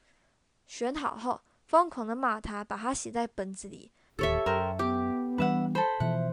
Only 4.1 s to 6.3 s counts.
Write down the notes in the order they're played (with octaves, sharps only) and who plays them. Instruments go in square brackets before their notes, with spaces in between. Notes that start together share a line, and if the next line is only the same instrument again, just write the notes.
[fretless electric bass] D1 D#2 [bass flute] G4 [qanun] A4 C#5 E5
[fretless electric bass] F#2 [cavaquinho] A#4 C5 G5
[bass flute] B3 [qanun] G4 [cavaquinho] D6
[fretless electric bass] E3 G3 D4 [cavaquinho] B4 E5 F#5
[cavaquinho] A4 B5 [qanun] C5
[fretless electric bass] B2 E3 F3 [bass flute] E5 [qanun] F#5